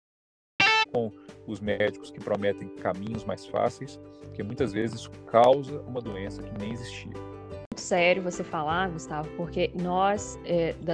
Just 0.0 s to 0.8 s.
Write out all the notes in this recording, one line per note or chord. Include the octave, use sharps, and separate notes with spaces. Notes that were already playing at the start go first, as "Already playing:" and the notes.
G4
A4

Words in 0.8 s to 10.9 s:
com os médicos que prometem caminhos mais fáceis, porque muitas vezes isso causa uma doença que nem existia. Sério você falar, Gustavo, porque nós é, da